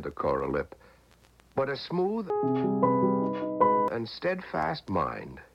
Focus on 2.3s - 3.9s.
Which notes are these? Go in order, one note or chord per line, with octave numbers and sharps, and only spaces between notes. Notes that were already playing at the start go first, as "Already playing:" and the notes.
Already playing: G#4 G#5
C3
G3
C3 B4 B5
G3
D#4
D#4
G#3 B4 B5